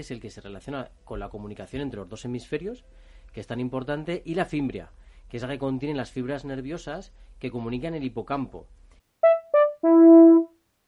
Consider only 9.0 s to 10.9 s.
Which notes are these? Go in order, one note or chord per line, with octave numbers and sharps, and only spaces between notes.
E5
D5
E4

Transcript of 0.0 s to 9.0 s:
es el que se relaciona con la comunicación entre los dos hemisferios, que es tan importante, y la fimbria, que es la que contiene las fibras nerviosas que comunican el hipocampo.